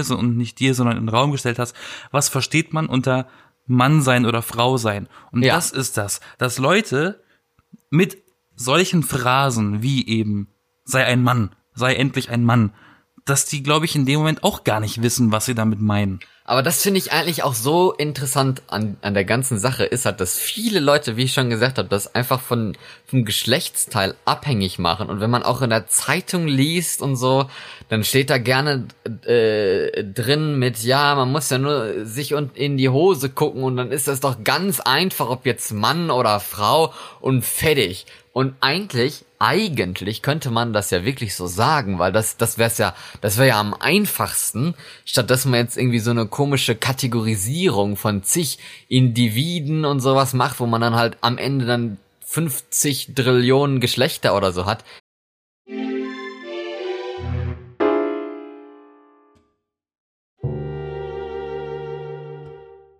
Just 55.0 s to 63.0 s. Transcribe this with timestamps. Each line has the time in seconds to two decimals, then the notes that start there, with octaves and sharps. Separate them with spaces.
55.65 A3 C4 G4
55.97 C6 A6
56.39 F4 A4 D5
56.71 F#4 B4 G5
57.16 F2 B2
57.80 D4 E4 F4 G#4 C5
60.43 D2 G4 A#4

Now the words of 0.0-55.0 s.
so und nicht dir, sondern in den Raum gestellt hast, was versteht man unter Mann sein oder Frau sein? Und Ja. das ist das, dass Leute mit solchen Phrasen wie eben sei ein Mann, sei endlich ein Mann, dass die, glaube ich, in dem Moment auch gar nicht wissen, was sie damit meinen. Aber das finde ich eigentlich auch so interessant an, an der ganzen Sache ist halt, dass viele Leute, wie ich schon gesagt habe, das einfach von vom Geschlechtsteil abhängig machen. Und wenn man auch in der Zeitung liest und so, dann steht da gerne äh, drin mit, ja, man muss ja nur sich und in die Hose gucken und dann ist das doch ganz einfach, ob jetzt Mann oder Frau und fertig. Und eigentlich, eigentlich könnte man das ja wirklich so sagen, weil das, das wäre ja, das wäre ja am einfachsten, statt dass man jetzt irgendwie so eine komische Kategorisierung von zig Individen und sowas macht, wo man dann halt am Ende dann 50 Trillionen Geschlechter oder so hat,